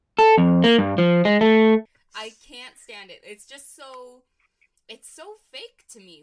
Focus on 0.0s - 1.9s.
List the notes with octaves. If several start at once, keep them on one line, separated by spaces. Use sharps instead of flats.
A4
F2
A#3
G2
F3
G#3
A3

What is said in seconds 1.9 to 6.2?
I can't stand it. It's just so it's so fake to me.